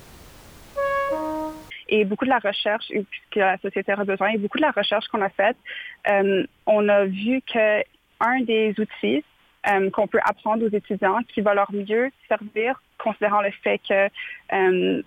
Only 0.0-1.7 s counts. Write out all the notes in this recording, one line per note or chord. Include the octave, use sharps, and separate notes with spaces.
C#5
D#4